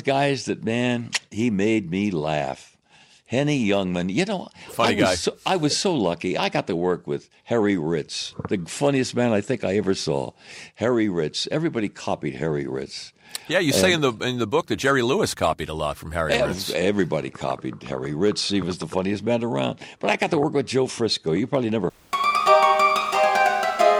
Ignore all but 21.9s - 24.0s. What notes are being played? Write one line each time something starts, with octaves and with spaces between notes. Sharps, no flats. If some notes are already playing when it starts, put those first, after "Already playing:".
C#6
D6
D#6
G4 A#4 D#5 D6
C#6
D6
D#6
G4 C5 D#5 A#5
G#5
G5
F#5
E5
F4 G#4 C5 D#5 E5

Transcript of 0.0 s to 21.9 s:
guys that, man, he made me laugh. Henny Youngman, you know, Funny I was guy. So, I was so lucky. I got to work with Harry Ritz, the funniest man I think I ever saw. Harry Ritz. Everybody copied Harry Ritz. Yeah, you say in the in the book that Jerry Lewis copied a lot from Harry Ritz. Everybody copied Harry Ritz. He was the funniest man around. But I got to work with Joe Frisco. You probably never